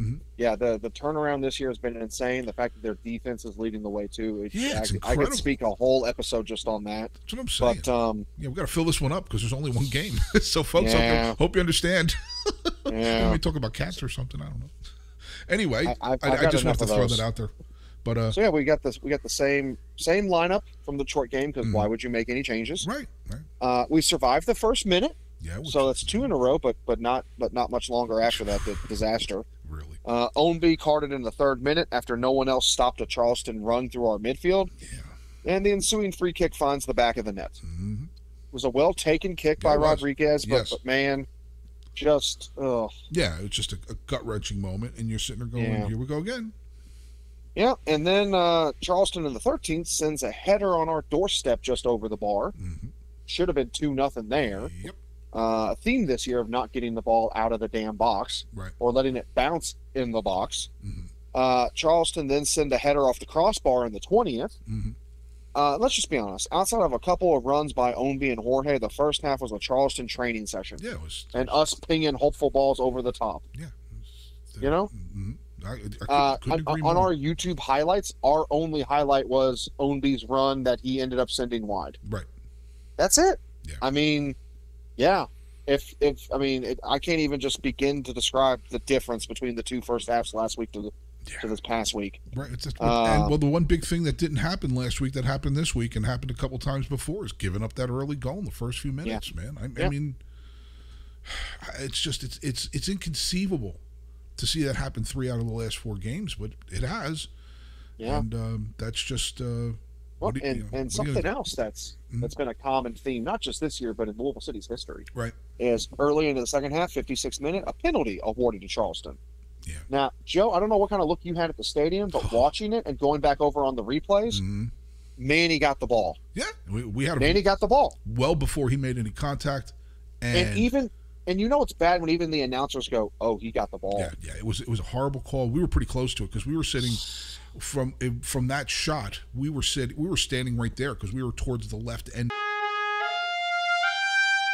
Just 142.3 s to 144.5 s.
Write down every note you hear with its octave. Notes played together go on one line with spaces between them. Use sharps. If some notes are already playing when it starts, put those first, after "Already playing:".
Already playing: G#4
G#4
F5
G5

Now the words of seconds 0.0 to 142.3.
Mhm. yeah, the the turnaround this year has been insane. The fact that their defense is leading the way too. It, Yeah, I, it's could- I could speak a whole episode just on that. that's what I'm saying. But um, yeah, we got to fill this one up because there's only one game. so, folks, Yeah. hope, you understand. yeah, Maybe talk about cats or something. I don't know. Anyway, I, I- I, just wanted to throw that out there. But uh, So yeah, we got this. We got the same same lineup from the short game because Mhm. why would you make any changes? right, right. Uh, we survived the first minute, Yeah, so that's two in a row, but but not but not much longer after that the disaster. really. Uh, Ownby carded in the third minute after no one else stopped a Charleston run through our midfield, Yeah. and the ensuing free kick finds the back of the net. hmm It was a well taken kick Yeah, by. Rodriguez, but, Yes. but man, just ugh. Yeah, it was just a, a gut wrenching moment, and you're sitting there going, Yeah. "Here we go again." Yeah, and then uh, Charleston in the 13th sends a header on our doorstep just over the bar. hmm Should have been two nothing there. Yep. Uh, a theme this year of not getting the ball out of the damn box Right. or letting it bounce in the box. Mhm. Uh, Charleston then send a header off the crossbar in the 20th. hmm Uh, let's just be honest. Outside of a couple of runs by Ownby and Jorge, the first half was a Charleston training session Yeah, it was. and us pinging hopeful balls over the top. Yeah. was- You know? Mhm. I, I couldn't, Uh, on, on our YouTube highlights, our only highlight was Ownby's run that he ended up sending wide. right. That's it. Yeah. I mean, yeah. If if I mean, it, I can't even just begin to describe the difference between the two first halves last week to the, Yeah. to this past week. Right. It's just, Uh, and well, the one big thing that didn't happen last week that happened this week and happened a couple times before is giving up that early goal in the first few minutes, man. I, I mean, it's just it's it's it's inconceivable to see that happen three out of the last four games, but it has, Yeah. and um, that's just. Uh, Well, you- and, you know, and something else that's Mhm. that's been a common theme, not just this year, but in Louisville City's history. Right. is early into the second half, 56 minute, a penalty awarded to Charleston. Yeah. Now, Joe, I don't know what kind of look you had at the stadium, but watching it and going back over on the replays, hmm Manny got the ball. Yeah. We, we had a Manny got the ball. well before he made any contact, and, And, even and you know it's bad when even the announcers go, "Oh, he got the ball." Yeah, yeah, it was it was a horrible call. We were pretty close to it because we were sitting from from that shot. We were sitting, we were standing right there because we were towards the left end